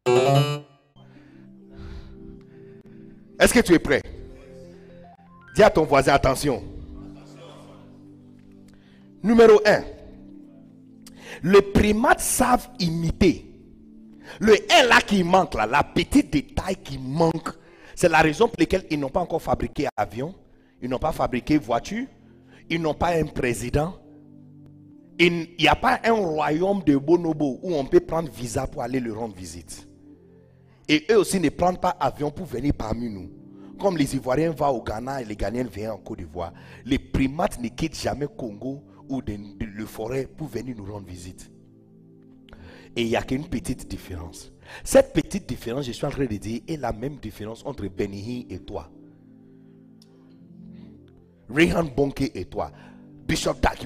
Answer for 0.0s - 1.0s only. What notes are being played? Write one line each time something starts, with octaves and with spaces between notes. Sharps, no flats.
B2
C3
C#3
D3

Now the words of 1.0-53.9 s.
Est-ce que tu es prêt? Dis à ton voisin, attention. Numéro 1. Les primates savent imiter. Le 1 là qui manque, la petite détail qui manque, c'est la raison pour laquelle ils n'ont pas encore fabriqué avion, ils n'ont pas fabriqué voiture, ils n'ont pas un président. Il n'y a pas un royaume de bonobo où on peut prendre visa pour aller leur rendre visite. Et eux aussi ne prennent pas avion pour venir parmi nous. Comme les Ivoiriens vont au Ghana et les Ghanéens viennent en Côte d'Ivoire, les primates ne quittent jamais Congo ou le forêt pour venir nous rendre visite. Et il n'y a qu'une petite différence. Cette petite différence, je suis en train de dire, est la même différence entre Benihi et toi. Rehan Bonke et toi. Bishop Darky